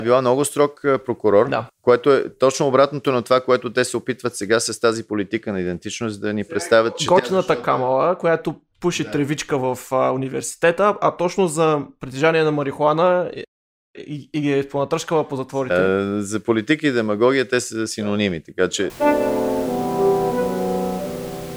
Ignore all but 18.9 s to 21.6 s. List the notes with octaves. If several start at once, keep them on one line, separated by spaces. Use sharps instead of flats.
B2 A3 C4 D4
C3 E3 G3 B3
G4
F#2 F#3 B3 B4
B4
C3 E3 B3 D5